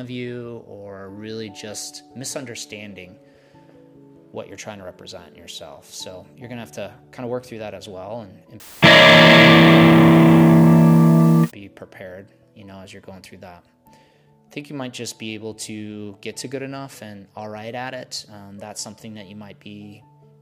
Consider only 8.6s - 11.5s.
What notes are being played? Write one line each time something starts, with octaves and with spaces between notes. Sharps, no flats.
E3 A#3 D4 E4 C#5 D#5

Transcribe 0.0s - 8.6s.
of you or really just misunderstanding what you're trying to represent yourself. So you're going to have to kind of work through that as well and, and